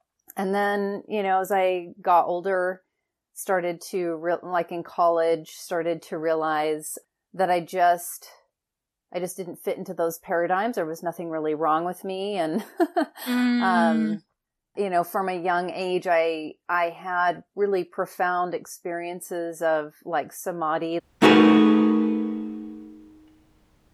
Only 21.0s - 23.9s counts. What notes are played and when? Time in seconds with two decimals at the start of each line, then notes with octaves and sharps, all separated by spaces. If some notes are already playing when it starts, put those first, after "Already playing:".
21.22 A3 D#4 F#4 G#4 A#4 B4